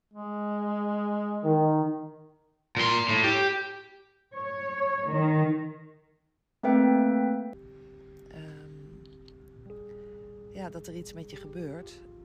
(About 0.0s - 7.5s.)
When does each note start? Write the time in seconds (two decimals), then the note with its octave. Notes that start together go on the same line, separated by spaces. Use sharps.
0.13 G#3
1.44 D#3
2.77 A#2 C6
3.09 A2
3.24 G4
4.36 C#5
5.11 D#3
6.63 A3 A#3 C4 B4 E5 G5